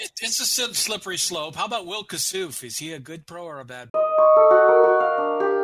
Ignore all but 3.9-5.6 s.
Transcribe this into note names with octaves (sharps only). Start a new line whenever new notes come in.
D#5
C#6
A4
F#4
A#4
F#4
F5
D4
G4